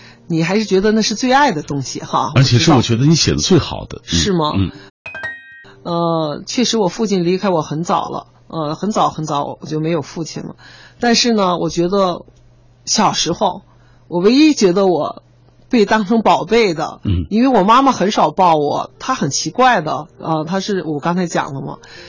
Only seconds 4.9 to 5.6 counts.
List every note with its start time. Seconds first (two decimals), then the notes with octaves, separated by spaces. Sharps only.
5.06 D#7
5.15 G6
5.23 A#6